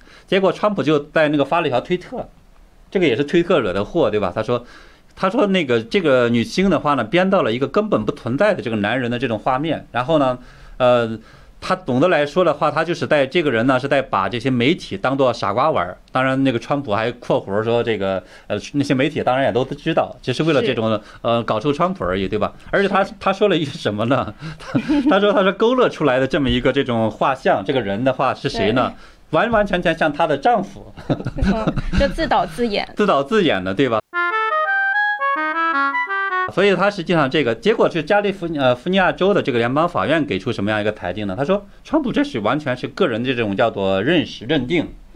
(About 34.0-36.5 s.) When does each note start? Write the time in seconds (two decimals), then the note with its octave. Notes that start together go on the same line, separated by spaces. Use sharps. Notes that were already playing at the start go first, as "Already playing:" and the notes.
34.15 F4
34.31 A4
34.51 D#5
34.66 G5
34.94 G#5
35.21 C#5
35.36 D#4
35.54 E4
35.73 C#4
35.94 B5
36.09 G4
36.31 F#4